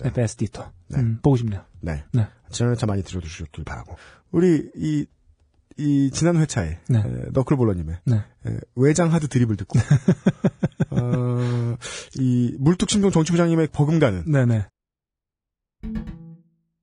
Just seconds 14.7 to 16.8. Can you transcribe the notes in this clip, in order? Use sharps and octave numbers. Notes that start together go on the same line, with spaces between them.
A3
E3
E3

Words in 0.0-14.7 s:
네, 베스 디토 네. 음, 보고 싶네요. 네. 네. 지난 회 차 많이 들어주셨길 바라고. 우리 이, 이 지난 회차에 네. 에, 너클볼러님의 네. 에, 외장 하드 드립을 듣고 어, 이 물뚝심송 정치부장님의 버금가는 네네.